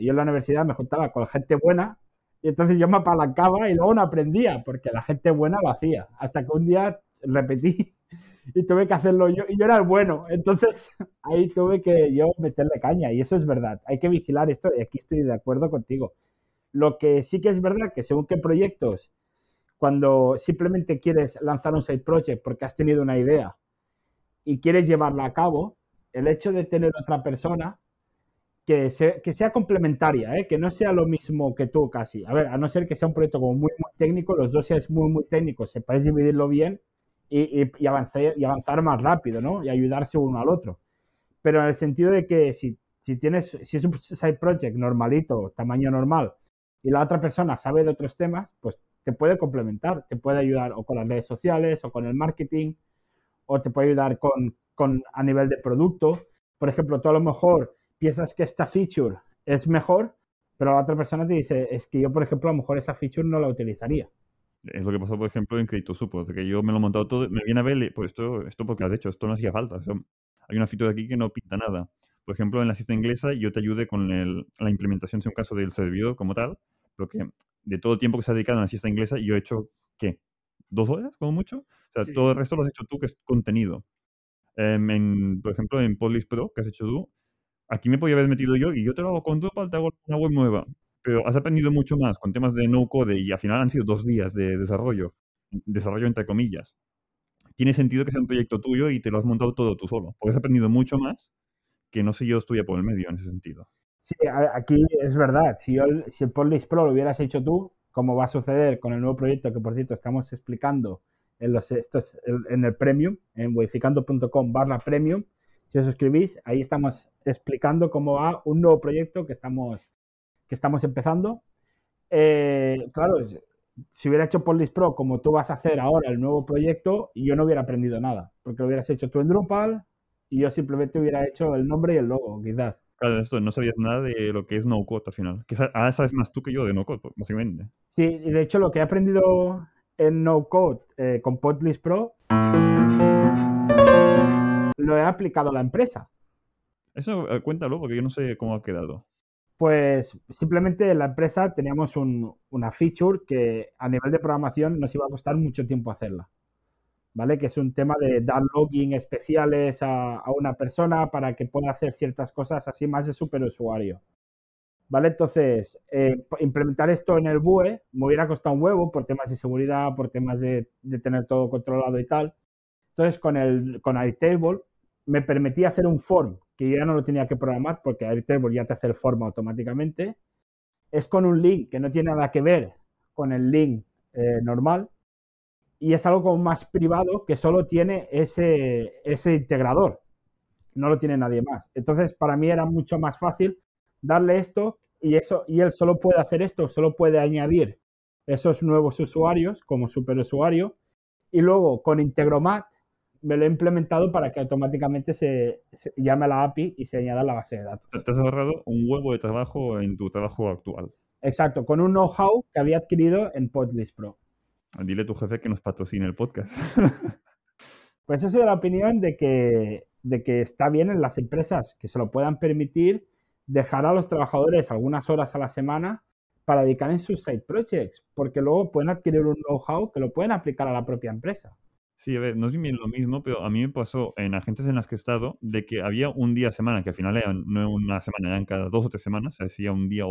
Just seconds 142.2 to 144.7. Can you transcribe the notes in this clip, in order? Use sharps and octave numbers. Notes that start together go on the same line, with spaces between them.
A2
E3
A#2
F3
B2
A#2 D5
C#5
C5 D5
F3
B2